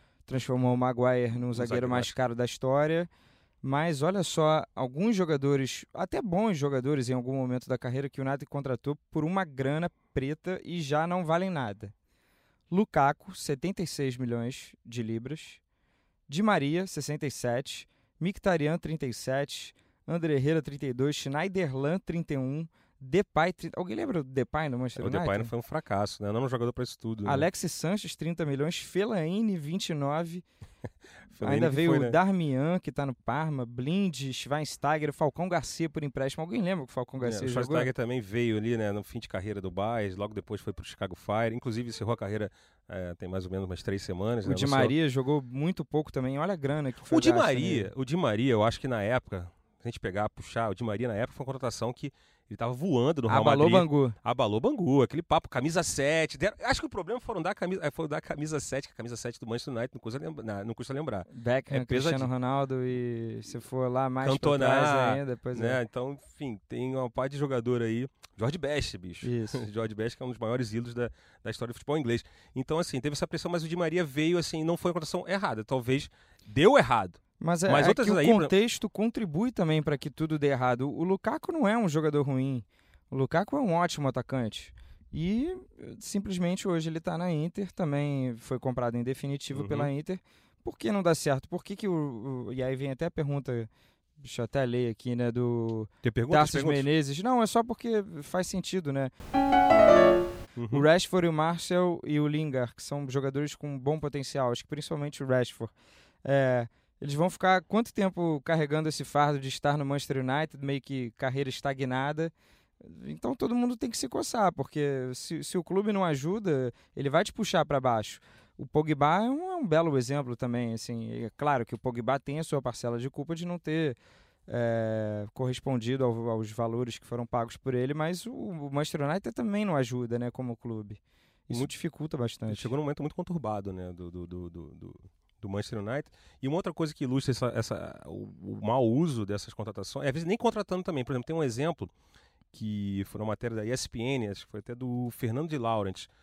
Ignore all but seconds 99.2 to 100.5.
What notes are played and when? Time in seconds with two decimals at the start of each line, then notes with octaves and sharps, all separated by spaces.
99.34 C#4 G5
99.52 C#4 F#5
99.70 A2 E5
99.79 D#5
99.88 F3 D5
99.96 C#5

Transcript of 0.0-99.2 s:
transformou o Maguire no zagueiro mais caro da história. Mas olha só, alguns jogadores, até bons jogadores em algum momento da carreira, que o United contratou por uma grana preta e já não valem nada. Lukaku, 76 milhões de libras. Di Maria, 67, Mictarian, 37, André Herrera, 32, Schneiderlan, 31, Depay, 30... alguém lembra do Depay no Manchester United? O Depay não foi um fracasso, né? Não é um jogador para isso tudo. Né? Alexis Sanches, 30 milhões, Fellaini, 29, Ainda veio foi, né? o Darmian, que está no Parma, Blind, Schweinsteiger, Falcão Garcia por empréstimo. Alguém lembra que o Falcão Garcia é, o Schweinsteiger também veio ali, né, no fim de carreira do Bayern, logo depois foi para o Chicago Fire. Inclusive encerrou a carreira é, tem mais ou menos umas três semanas. O né, Di Maria jogou muito pouco também. Olha a grana que foi O Di Maria, o Di Maria, eu acho que na época, a gente pegar, puxar, o Di Maria na época foi uma contratação que ele tava voando no Real Abalou Madrid. Bangu. Abalou Bangu. Aquele papo, camisa 7. Acho que o problema foram dar camisa, eh, foi dar camisa 7, que a camisa 7 do Manchester United não custa, lembra, não custa lembrar. Beckham, é Cristiano Ronaldo e se for lá mais Cantona, trás ainda, depois né? É. Então, enfim, tem uma parte de jogador aí. George Best, bicho. Isso. George Best, que é um dos maiores ídolos da, da história do futebol inglês. Então, assim, teve essa pressão, mas o Di Maria veio, assim, não foi uma contratação errada. Talvez deu errado. Mas, é, mas é que aí, o contexto contribui também para que tudo dê errado. O Lukaku não é um jogador ruim. O Lukaku é um ótimo atacante. E simplesmente hoje ele está na Inter, também foi comprado em definitivo uhum. pela Inter. Por que não dá certo? Por que, que o, o, E aí vem até a pergunta, deixa eu até ler aqui, né? Do Tarsus Menezes. Não, é só porque faz sentido, né?